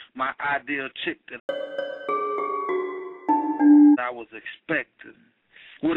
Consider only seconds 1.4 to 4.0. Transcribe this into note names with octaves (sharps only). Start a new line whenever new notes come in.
C#5
C#5
G#4
G4
F#4
D#4
D4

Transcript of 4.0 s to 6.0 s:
I was expecting. With